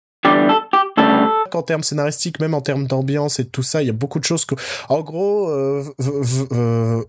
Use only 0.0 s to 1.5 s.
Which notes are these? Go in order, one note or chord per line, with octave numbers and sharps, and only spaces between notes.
E2 D3 G3 G4
A4
G4
D2 C#3 G3 A4